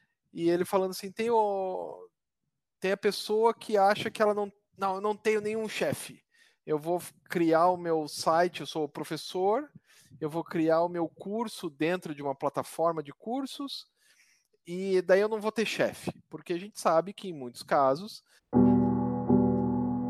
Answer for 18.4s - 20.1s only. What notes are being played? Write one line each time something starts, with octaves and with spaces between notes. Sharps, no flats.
E2 B2 G3
E2 B2 G3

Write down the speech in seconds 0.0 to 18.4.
E ele falando assim, tem, o... tem a pessoa que acha que ela não, não, eu não tenho nenhum chefe. Eu vou criar o meu site, eu sou professor, eu vou criar o meu curso dentro de uma plataforma de cursos, e daí eu não vou ter chefe, porque a gente sabe que em muitos casos